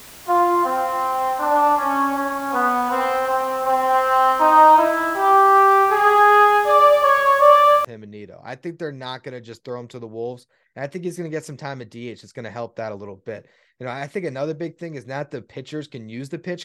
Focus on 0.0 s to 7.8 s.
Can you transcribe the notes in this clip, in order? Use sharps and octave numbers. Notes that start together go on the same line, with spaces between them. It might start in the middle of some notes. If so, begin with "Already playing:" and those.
F4
C4
D4
C#4
C#4
B3
C4
C4
C4
D#4
E4
G4
G#4
D5
C#5
D5